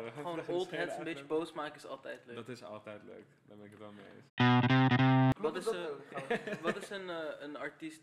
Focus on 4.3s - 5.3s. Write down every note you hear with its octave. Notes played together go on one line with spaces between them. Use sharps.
B2
B2
C3
B2
C3